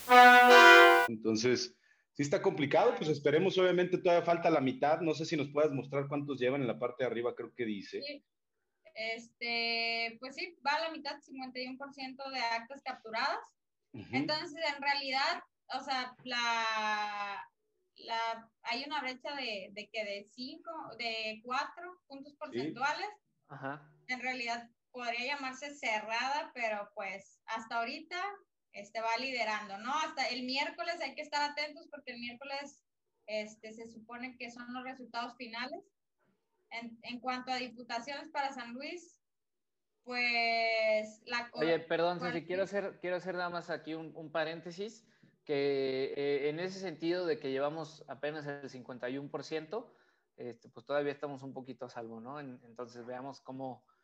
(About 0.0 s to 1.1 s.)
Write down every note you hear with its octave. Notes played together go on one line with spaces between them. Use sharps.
B3
F4 G4 B4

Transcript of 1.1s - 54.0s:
Entonces, si está complicado, pues esperemos, obviamente todavía falta la mitad, no sé si nos puedas mostrar cuántos llevan en la parte de arriba, creo que dice. Sí. Este, pues sí, va a la mitad, 51% de actas capturadas. Entonces, en realidad, o sea, la, la, hay una brecha de, de que de 5, de 4 puntos porcentuales. Ajá. En realidad, podría llamarse cerrada, pero pues hasta ahorita este va liderando, ¿no? Hasta el miércoles hay que estar atentos porque el miércoles este, se supone que son los resultados finales. En, en cuanto a diputaciones para San Luis, pues la... Oye, perdón, si quiero hacer, quiero hacer nada más aquí un, un paréntesis, que eh, en ese sentido de que llevamos apenas el 51%, este, pues todavía estamos un poquito a salvo, ¿no? entonces veamos cómo